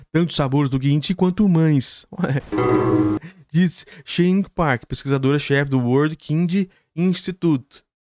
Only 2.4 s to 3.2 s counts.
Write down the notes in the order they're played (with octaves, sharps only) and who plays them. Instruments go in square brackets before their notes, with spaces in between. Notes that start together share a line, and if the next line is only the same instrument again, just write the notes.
[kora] G#2
B2
G#2
A2
G#2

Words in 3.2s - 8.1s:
diz Shane Park, pesquisadora-chefe do World Kind Institute,